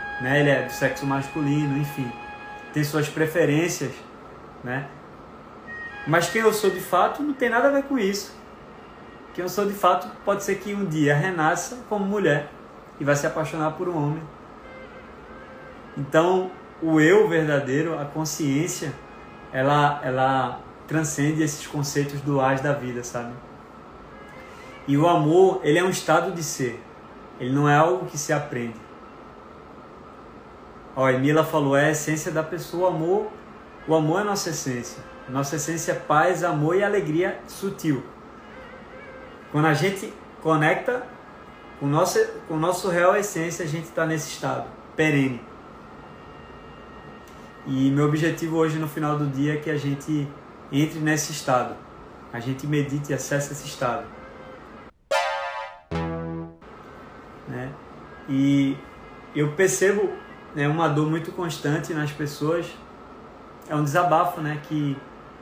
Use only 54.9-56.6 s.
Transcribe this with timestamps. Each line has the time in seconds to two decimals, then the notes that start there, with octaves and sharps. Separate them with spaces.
55.11 C#5 D#5 F5 G5 A5 B5
55.91 E2 E3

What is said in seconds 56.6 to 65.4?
Né? E eu percebo né, uma dor muito constante nas pessoas. É um desabafo, né? Que,